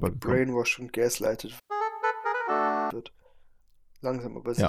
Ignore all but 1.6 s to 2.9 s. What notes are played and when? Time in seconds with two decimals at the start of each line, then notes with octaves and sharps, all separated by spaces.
1.70 G#4
1.80 A4
2.03 A4 B4
2.25 G#4 A#4
2.34 B4
2.40 A#4
2.47 A3 D4 F#4 A4